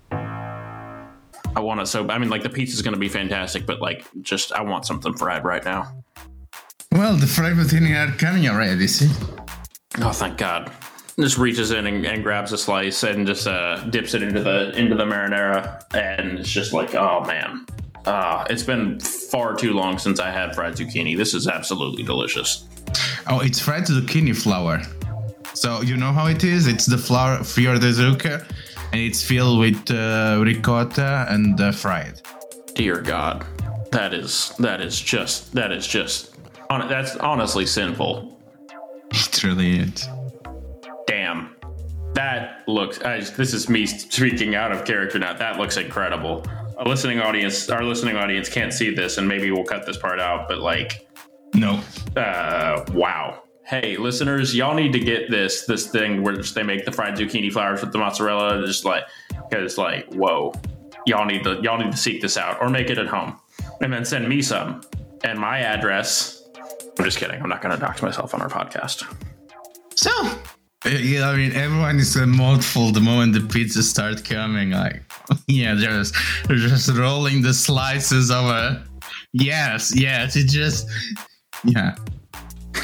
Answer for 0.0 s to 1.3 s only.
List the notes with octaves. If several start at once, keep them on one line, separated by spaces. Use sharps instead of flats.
A1